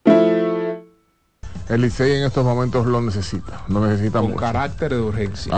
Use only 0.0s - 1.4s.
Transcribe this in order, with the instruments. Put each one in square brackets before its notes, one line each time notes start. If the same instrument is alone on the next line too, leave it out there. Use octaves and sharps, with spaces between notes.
[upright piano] F3 A3 E4